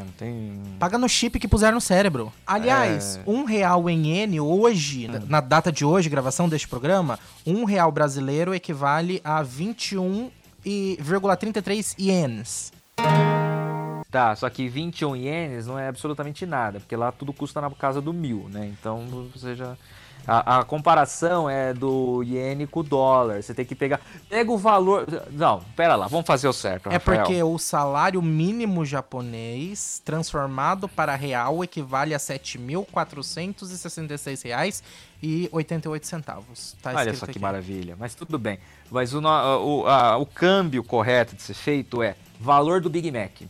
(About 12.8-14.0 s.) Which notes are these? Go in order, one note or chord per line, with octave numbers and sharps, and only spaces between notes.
A#3
D#3
G#3
A#3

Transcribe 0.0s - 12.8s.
Não tem. Paga no chip que puseram no cérebro. Aliás, É. um real em N hoje, na- na data de hoje, gravação deste programa, um real brasileiro equivale a 21,33 ienes.